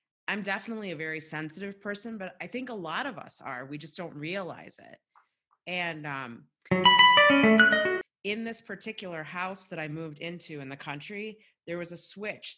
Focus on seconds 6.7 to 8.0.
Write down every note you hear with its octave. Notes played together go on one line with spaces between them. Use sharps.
F#3
B5
B5
D5
C#4
A3
F#6
D#5
F#4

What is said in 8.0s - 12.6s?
in this particular house that I moved into in the country, there was a switch